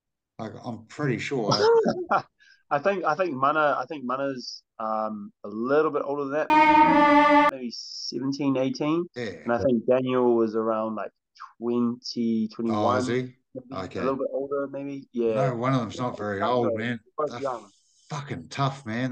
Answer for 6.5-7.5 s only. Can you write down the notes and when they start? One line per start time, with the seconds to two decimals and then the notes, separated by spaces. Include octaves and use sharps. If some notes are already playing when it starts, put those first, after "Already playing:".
Already playing: D#4
6.86 D4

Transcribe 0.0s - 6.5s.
Like I'm pretty sure. I think I think Mana I think Mana's um, a little bit older than that,